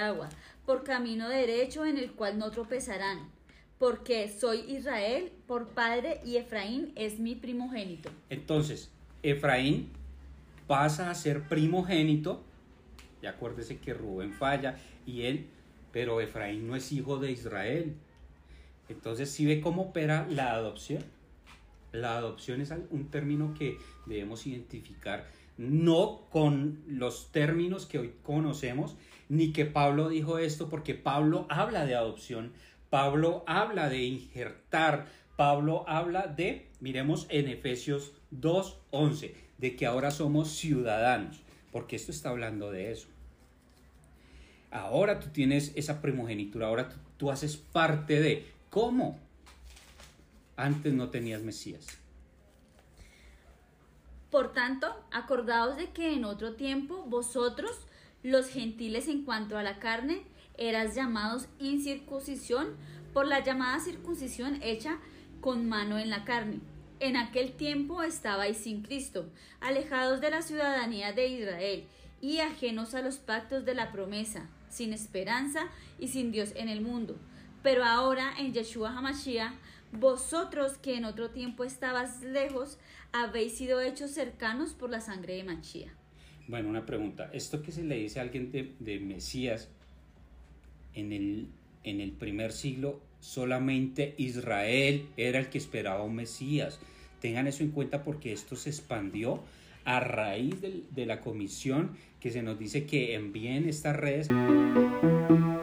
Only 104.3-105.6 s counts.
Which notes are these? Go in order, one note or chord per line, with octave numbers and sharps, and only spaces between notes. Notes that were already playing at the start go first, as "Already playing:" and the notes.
Already playing: B2
D4
B3
E3
E3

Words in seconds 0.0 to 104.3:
agua, por camino derecho en el cual no tropezarán, porque soy Israel por padre y Efraín es mi primogénito. Entonces, Efraín pasa a ser primogénito, y acuérdese que Rubén falla y él, pero Efraín no es hijo de Israel. Entonces, si ve cómo opera la adopción, la adopción es un término que debemos identificar no con los términos que hoy conocemos, ni que Pablo dijo esto, porque Pablo habla de adopción, Pablo habla de injertar, Pablo habla de, miremos en Efesios 2.11, de que ahora somos ciudadanos, porque esto está hablando de eso. Ahora tú tienes esa primogenitura, ahora tú, tú haces parte de, ¿cómo? antes no tenías Mesías. Por tanto, acordaos de que en otro tiempo vosotros, los gentiles en cuanto a la carne, eras llamados incircuncisión por la llamada circuncisión hecha con mano en la carne. En aquel tiempo estabais sin Cristo, alejados de la ciudadanía de Israel y ajenos a los pactos de la promesa, sin esperanza y sin Dios en el mundo. Pero ahora en Yeshua HaMashiach vosotros que en otro tiempo estabas lejos, habéis sido hechos cercanos por la sangre de Machía. Bueno, una pregunta. Esto que se le dice a alguien de, Mesías en el, en el primer siglo, solamente Israel era el que esperaba un Mesías. Tengan eso en cuenta porque esto se expandió a raíz de la comisión que se nos dice que envíen estas redes